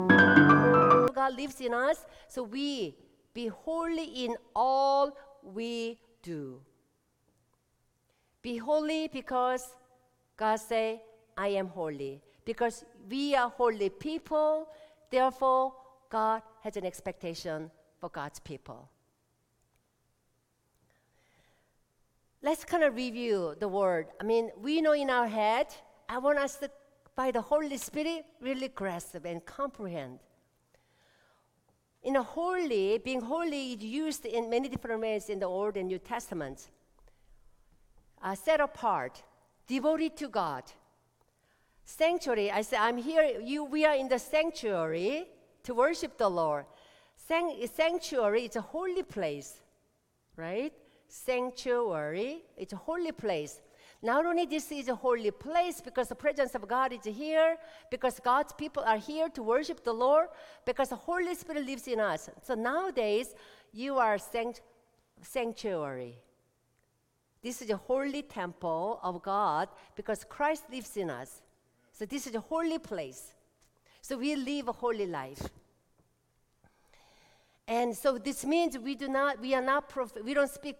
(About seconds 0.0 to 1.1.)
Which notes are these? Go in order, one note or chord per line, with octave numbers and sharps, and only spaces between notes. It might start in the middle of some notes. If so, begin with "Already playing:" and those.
Already playing: F#3
G2 G#6
G6
F#6
D3 G6
D6
B3
E6
D#6
B3 D6